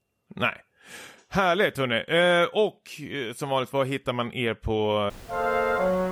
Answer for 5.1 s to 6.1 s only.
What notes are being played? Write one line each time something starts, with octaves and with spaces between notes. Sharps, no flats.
A#3 A4 C5 D#5 F5
F#3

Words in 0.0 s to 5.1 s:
Nej. Härligt hörni. Eh, och eh, som vanligt, var hittar man er på